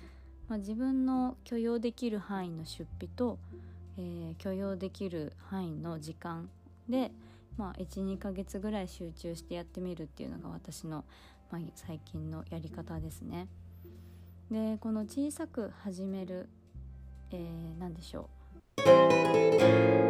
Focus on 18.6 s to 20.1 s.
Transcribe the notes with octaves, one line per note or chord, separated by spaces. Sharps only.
C#5
E3 G3 C4 C5
B4
G#4
A4
A4
A2 F3 A#3 C#4 G#4